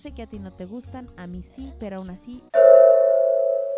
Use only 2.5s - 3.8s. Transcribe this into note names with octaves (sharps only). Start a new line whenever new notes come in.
A#4 C5 C#5 E5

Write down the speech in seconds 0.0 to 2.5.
sé que a ti no te gustan, a mí sí, pero aún así